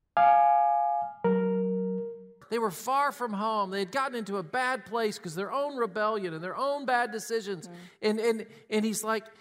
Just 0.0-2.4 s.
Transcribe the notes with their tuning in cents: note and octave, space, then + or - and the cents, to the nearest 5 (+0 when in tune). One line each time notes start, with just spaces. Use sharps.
F5 +0 G#5 +5 D6 +35
F#3 +20 A#4 +0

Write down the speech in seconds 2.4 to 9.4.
They were far from home. They had gotten into a bad place because their own rebellion and their own bad decisions. Mm. And, and, and he's like,